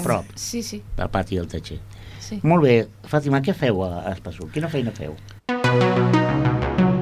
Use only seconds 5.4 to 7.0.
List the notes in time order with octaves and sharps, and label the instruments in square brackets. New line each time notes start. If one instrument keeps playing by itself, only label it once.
[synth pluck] B3
B2 B4
F#3
B2
D#4
C#2
B2
C#2
F#3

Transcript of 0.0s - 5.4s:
a prop, Sí, sí. del pati del Tatxer. sí. Molt bé. Fàtima, què feu a, Espassur? Quina feina feu?